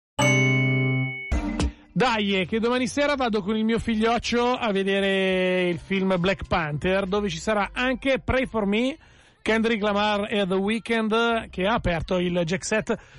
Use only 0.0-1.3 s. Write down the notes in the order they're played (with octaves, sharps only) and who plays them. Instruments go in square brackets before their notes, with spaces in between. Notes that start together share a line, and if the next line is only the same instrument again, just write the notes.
[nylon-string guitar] C3 [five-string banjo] G3 G#3 D4 [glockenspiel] C#7 F#7